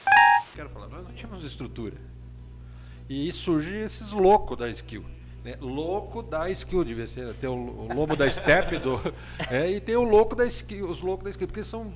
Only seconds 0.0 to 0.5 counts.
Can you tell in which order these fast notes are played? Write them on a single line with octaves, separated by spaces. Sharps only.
G5 G#5 A#5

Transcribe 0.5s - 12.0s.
quero falar. Nós não tínhamos estrutura. E surge esses loucos da skill. Né? Louco da skill, devia ser. Tem o, o lobo da step do, é, e tem o louco da skill, os loucos da skill, porque são.